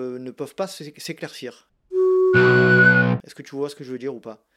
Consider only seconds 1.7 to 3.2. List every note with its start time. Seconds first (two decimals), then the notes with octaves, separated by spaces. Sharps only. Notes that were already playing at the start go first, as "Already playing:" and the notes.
1.92 F#4
2.34 B1 F#6